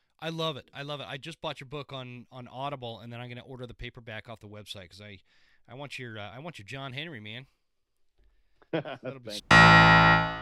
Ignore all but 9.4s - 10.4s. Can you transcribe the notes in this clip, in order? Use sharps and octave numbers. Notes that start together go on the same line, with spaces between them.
A1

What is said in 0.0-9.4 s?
i love it i love it i just bought your book on on audible and then i'm going to order the paperback off the website because i i want your uh, i want your john henry man That'll be Thank you.